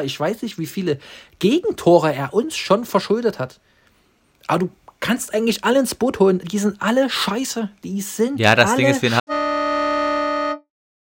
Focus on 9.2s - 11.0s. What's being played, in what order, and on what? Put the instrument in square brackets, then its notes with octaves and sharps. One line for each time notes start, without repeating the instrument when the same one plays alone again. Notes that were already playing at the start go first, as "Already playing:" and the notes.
[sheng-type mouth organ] D4 D#5